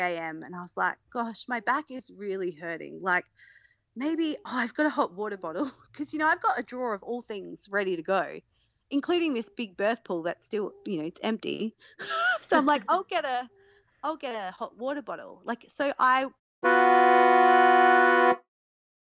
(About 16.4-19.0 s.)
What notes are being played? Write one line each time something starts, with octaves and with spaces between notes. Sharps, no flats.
B3 F4 F#4 B4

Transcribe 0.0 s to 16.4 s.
a.m. And I was like, gosh, my back is really hurting. Like, maybe oh, I've got a hot water bottle because, you know, I've got a drawer of all things ready to go, including this big birth pool that's still, you know, it's empty. so I'm like, I'll get a. I'll get a hot water bottle. Like, so I